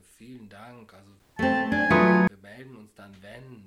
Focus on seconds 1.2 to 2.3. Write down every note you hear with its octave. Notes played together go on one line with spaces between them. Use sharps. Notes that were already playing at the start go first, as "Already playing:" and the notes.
A3 C4 A5
D4 G#5
F#3 A3 F4 B4 D#6 C#7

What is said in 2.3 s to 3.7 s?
wir melden uns dann, wenn,